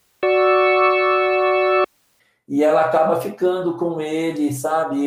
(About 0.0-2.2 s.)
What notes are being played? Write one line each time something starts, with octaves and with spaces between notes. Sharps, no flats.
F#4 D5 C#6 E6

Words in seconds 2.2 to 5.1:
E ela acaba ficando com ele, sabe?